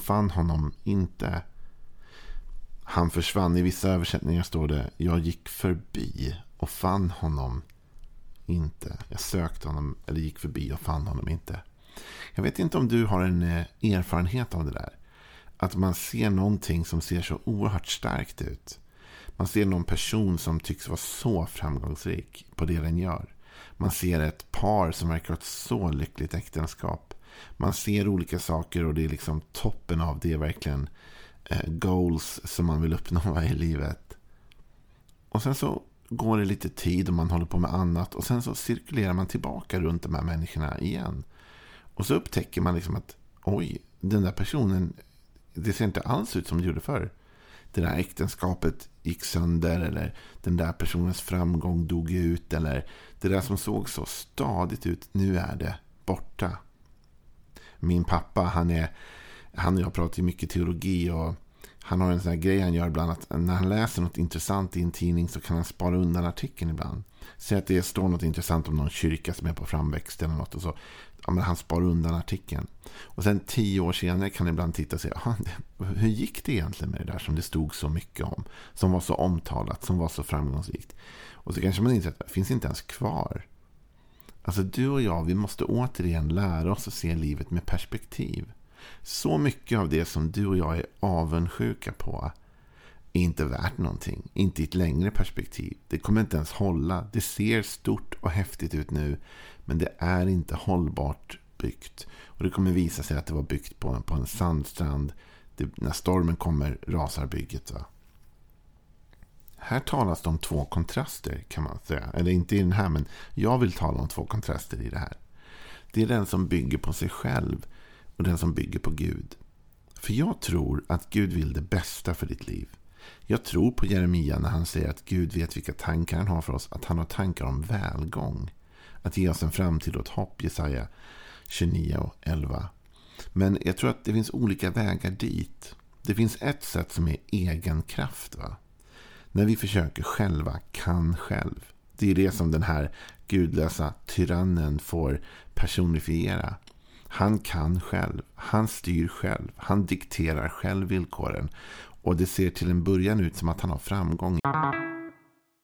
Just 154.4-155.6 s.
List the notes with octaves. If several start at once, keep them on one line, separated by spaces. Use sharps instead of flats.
C#3
D#3
C#3
E4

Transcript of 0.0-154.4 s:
fann honom inte. Han försvann. I vissa översättningar står det jag gick förbi och fann honom inte. Jag sökte honom eller gick förbi och fann honom inte. Jag vet inte om du har en eh, erfarenhet av det där. Att man ser någonting som ser så oerhört starkt ut. Man ser någon person som tycks vara så framgångsrik på det den gör. Man ser ett par som verkar ha ett så lyckligt äktenskap. Man ser olika saker och det är liksom toppen av det verkligen eh, goals som man vill uppnå i livet. Och sen så går det lite tid och man håller på med annat. Och sen så cirkulerar man tillbaka runt de här människorna igen. Och så upptäcker man liksom att oj, den där personen, det ser inte alls ut som det gjorde förr det där äktenskapet gick sönder eller den där personens framgång dog ut eller det där som såg så stadigt ut, nu är det borta. Min pappa, han är, han och jag pratar ju mycket teologi och han har en sån här grej han gör ibland att när han läser något intressant i en tidning så kan han spara undan artikeln ibland. Säg att det står något intressant om någon kyrka som är på framväxt eller något och så ja, men han spar undan artikeln. Och sen tio år senare kan han ibland titta och säga, hur gick det egentligen med det där som det stod så mycket om? Som var så omtalat, som var så framgångsrikt. Och så kanske man inser att det finns inte ens kvar. Alltså du och jag, vi måste återigen lära oss att se livet med perspektiv. Så mycket av det som du och jag är avundsjuka på är inte värt någonting. Inte i ett längre perspektiv. Det kommer inte ens hålla. Det ser stort och häftigt ut nu. Men det är inte hållbart byggt. Och det kommer visa sig att det var byggt på, på en sandstrand. Det, när stormen kommer rasar bygget. Va? Här talas det om två kontraster kan man säga. Eller inte i den här, men jag vill tala om två kontraster i det här. Det är den som bygger på sig själv och den som bygger på Gud. För jag tror att Gud vill det bästa för ditt liv. Jag tror på Jeremia när han säger att Gud vet vilka tankar han har för oss. Att han har tankar om välgång. att ge oss en framtid och ett hopp. Jesaja 29 och 11. Men jag tror att det finns olika vägar dit. Det finns ett sätt som är egen kraft. Va? När vi försöker själva, kan själv. Det är det som den här gudlösa tyrannen får personifiera. Han kan själv. Han styr själv. Han dikterar själv villkoren. Och det ser till en början ut som att han har framgång